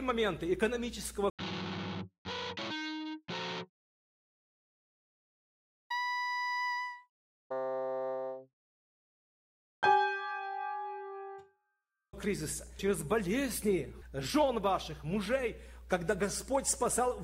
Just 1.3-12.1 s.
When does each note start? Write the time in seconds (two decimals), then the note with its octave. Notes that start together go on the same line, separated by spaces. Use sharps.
1.40 G2 E3 F#3
2.26 F#2 A#4 B4
2.59 G#3 E4 F4 C#5
2.70 D#4
3.29 F3 F#4 A4 C5 A#5
5.91 B5
7.51 C3
9.83 G4 G#5 G6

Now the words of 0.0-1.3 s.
моменты экономического